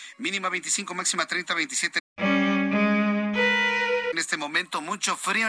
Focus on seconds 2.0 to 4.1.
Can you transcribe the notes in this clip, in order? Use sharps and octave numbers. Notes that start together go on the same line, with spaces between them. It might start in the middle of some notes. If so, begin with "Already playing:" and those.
G3 C#4
G#3
A#4 B4